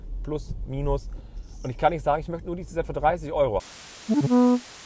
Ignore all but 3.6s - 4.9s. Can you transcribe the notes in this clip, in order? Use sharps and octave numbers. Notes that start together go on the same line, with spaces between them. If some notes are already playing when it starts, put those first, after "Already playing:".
A3
D4
C#3
B3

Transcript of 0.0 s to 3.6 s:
plus minus. Und ich kann nicht sagen, ich möchte nur dieses Set für 30 Euro